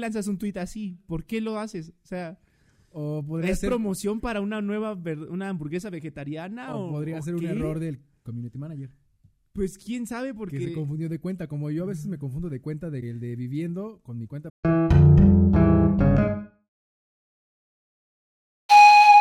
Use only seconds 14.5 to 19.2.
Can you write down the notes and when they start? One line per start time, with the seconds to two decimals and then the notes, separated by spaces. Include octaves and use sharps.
14.65 E3
14.90 F2 D3
15.18 G3
15.53 D#2 G#2 E3
15.99 G1 C#3
16.18 G#2 G#3
18.70 G#5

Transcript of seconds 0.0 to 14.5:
lanzas un tuit así? ¿Por qué lo haces? O sea, O podría ¿es ser, promoción para una nueva, una hamburguesa vegetariana? o O, podría o ser un error del community manager. Pues quién sabe, Que porque... se confundió de cuenta. Como yo a veces me confundo de cuenta de el de viviendo con mi cuenta